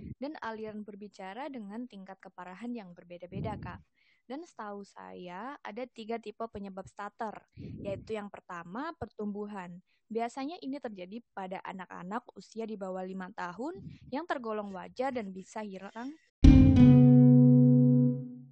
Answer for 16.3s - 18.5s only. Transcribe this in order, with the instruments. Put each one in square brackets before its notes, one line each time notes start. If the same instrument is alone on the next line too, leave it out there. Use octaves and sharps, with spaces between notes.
[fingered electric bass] F2 G#2 D3 C4
C#3 B3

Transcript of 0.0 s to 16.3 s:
dan aliran berbicara dengan tingkat keparahan yang berbeda-beda, Kak. Dan setahu saya ada tiga tipe penyebab starter, yaitu yang pertama pertumbuhan. Biasanya ini terjadi pada anak-anak usia di bawah lima tahun yang tergolong wajar dan bisa hilang